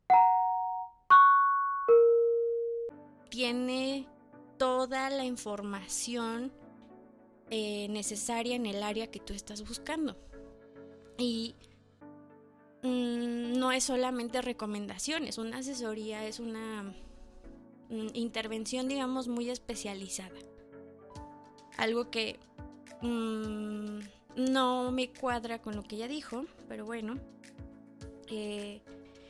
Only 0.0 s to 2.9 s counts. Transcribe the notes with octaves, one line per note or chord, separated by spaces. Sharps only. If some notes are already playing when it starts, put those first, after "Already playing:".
F#5 A#5
C#6 F#6
A#4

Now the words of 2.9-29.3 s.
tiene toda la información eh, necesaria en el área que tú estás buscando. Y mm, no es solamente recomendaciones, una asesoría es una Mm, intervención, digamos, muy especializada. Algo que mm, no me cuadra con lo que ella dijo, pero bueno. Eh,